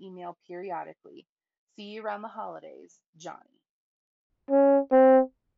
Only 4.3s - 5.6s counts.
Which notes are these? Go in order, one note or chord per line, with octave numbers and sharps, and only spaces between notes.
C#4
C4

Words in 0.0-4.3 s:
email periodically. See you around the holidays, Johnny.